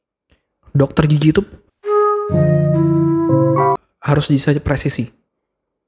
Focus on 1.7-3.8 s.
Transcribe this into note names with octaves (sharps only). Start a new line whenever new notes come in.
G#4
F#2 D3 F3 D#5
E4
A#2 C#3 C5
G4 F5 B5 C#6